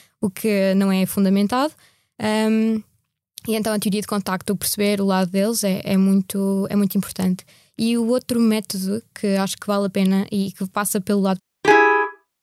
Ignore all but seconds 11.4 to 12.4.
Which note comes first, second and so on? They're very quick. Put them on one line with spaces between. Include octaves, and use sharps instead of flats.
G4 G#4 E4